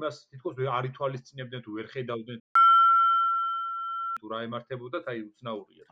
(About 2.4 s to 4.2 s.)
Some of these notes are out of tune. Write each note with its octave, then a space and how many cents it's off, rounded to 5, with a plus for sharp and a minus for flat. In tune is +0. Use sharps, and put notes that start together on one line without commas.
E6 +45